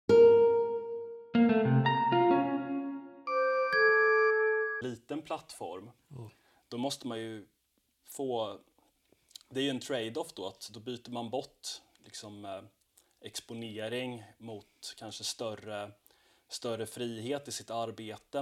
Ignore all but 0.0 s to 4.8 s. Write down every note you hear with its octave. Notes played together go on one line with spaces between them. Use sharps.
A#4
A#3
A3
C3
A#5
F4
C#4
C5 D6
A4 G#6